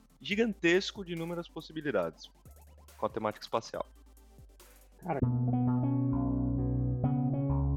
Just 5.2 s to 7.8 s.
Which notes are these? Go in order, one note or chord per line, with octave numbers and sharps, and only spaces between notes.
B2 A#3
A#3
B3
B2
C#4
B1
B2
C#3 B3
C#4
C#2